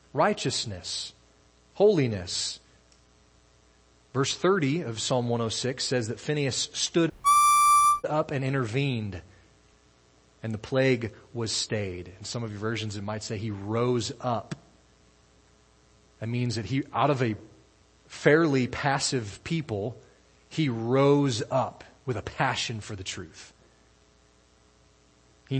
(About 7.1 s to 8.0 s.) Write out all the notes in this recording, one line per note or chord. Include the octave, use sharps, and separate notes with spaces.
D6